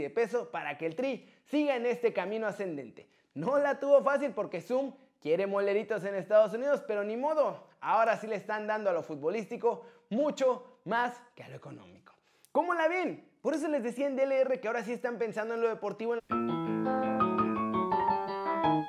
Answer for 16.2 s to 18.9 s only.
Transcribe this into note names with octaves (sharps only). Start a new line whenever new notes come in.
A#2 E6
E3
A2
C4
A2
F#3 D#6
A2 D#6
A2 C#6
F#3 C#6
G3 A5
A#5
G3 A5
G3
E4
D#3 G#5